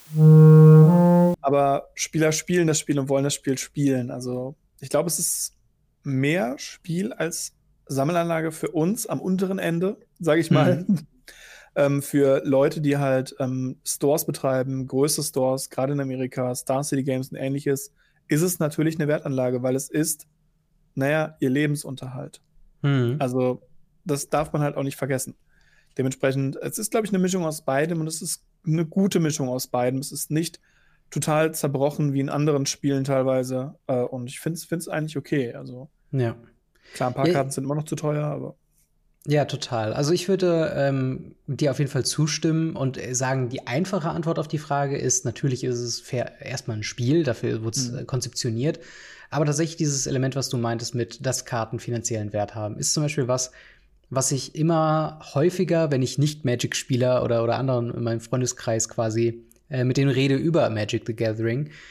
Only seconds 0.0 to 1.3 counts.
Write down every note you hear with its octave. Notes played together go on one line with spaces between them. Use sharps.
D#3
F3